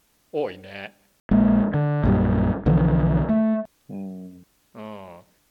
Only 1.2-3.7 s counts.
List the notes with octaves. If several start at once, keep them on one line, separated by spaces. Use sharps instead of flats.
A#1 G#3 A#3
D3
A#1 F#2 G3
B1 D3 E3 F3
A3